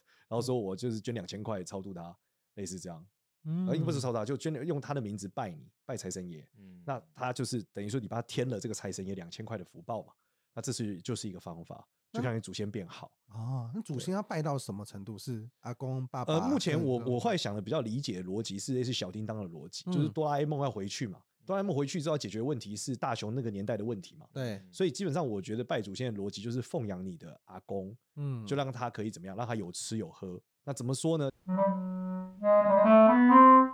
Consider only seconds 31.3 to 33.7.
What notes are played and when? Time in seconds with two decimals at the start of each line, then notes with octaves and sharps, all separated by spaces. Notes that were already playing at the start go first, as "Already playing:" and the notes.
31.48 F#3
31.57 G3
31.65 F#3
32.39 G#3
32.62 G#3
32.69 G3
32.76 G#3
32.85 A3
33.08 B3
33.30 C4